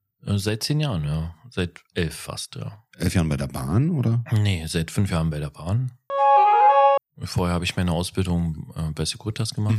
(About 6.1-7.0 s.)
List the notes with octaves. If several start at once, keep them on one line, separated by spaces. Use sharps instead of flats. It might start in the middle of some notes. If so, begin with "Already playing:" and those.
Already playing: C#5
G#5
G4
G#4
A#4
C5
C#5